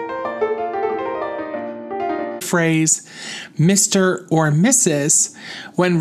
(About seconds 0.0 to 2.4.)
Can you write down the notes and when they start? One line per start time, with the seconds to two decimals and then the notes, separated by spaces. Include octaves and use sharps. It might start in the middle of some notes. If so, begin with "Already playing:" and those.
Already playing: A2 A#4
0.09 C5
0.24 A#2 D5
0.41 A4
0.58 F4
0.73 G4
0.83 A4
0.90 A2 G4
0.99 C5
1.05 A#4
1.15 D#5
1.22 D5
1.38 D#4
1.54 A#2 D4
1.91 G4
2.00 F4
2.09 D#4
2.18 A#2 D4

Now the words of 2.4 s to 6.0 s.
phrase Mr. or Mrs. when